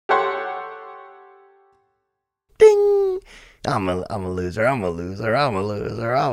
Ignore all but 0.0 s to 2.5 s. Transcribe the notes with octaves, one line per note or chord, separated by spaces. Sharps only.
G4 A4 C#5 F#5 C6 C#6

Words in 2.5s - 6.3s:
ding. I'm a, I'm a loser. I'm a loser. I'm a loser. I'm